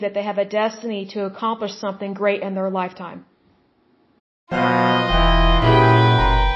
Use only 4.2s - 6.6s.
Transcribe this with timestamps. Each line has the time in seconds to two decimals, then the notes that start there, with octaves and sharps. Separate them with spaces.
4.52 B2 F#3 F4 C5 D#5 F5 F6
5.10 E1 E3 G5
5.62 F#2 A#2 E4 G4 G#4 B4 G5
6.18 F#1 A#5 C6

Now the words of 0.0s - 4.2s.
that they have a destiny to accomplish something great in their lifetime.